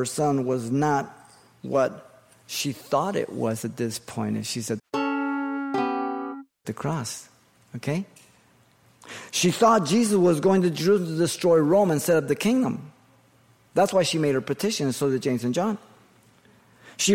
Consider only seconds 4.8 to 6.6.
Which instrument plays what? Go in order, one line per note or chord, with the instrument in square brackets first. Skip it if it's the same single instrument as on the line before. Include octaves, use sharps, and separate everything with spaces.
[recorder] C#4 [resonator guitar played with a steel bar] A4 C#5
[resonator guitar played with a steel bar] B3 G4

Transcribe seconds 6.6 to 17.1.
the cross. Okay? She thought Jesus was going to Jerusalem to destroy Rome and set up the kingdom. That's why she made her petition, so did James and John. She